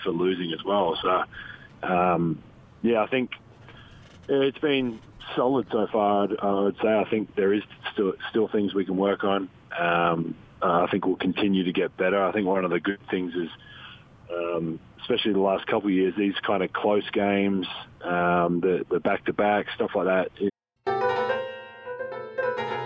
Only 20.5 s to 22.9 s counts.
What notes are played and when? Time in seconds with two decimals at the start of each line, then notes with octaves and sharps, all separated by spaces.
20.87 G4 A4
21.01 B4
21.09 A#4
21.16 A4 B4
21.29 A#4 C5
21.86 B4
21.99 C5
22.12 A4 B4
22.38 C5
22.42 A4 B4
22.57 G#4 A#4
22.67 A4
22.71 G#4 A#4